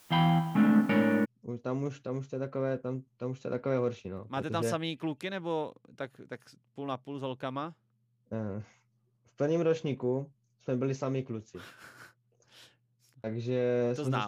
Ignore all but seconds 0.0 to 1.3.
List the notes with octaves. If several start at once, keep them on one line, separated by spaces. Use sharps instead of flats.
E2 E3 F5 G5 B5
G#3 A3 C4 D4
A2 G#3 D4 A#4 C#5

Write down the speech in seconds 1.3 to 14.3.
Už, tam, už, tam už to je takové, tam, tam už to je takové horší, no. Máte tam protože, samý kluky nebo tak, tak půl na půl s holkama? eh, v prvním ročníku jsme byli sami kluci. Takže To jsme se znám.